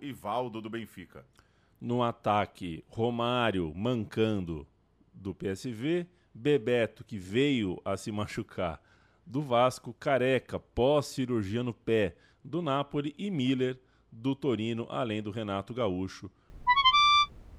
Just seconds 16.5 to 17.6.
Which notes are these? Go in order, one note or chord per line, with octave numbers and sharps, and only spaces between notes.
B5
C#6
C6
D6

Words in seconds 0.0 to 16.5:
e Valdo do Benfica. No ataque, Romário mancando do PSV, Bebeto que veio a se machucar do Vasco, Careca pós-cirurgia no pé do Napoli e Miller do Torino, além do Renato Gaúcho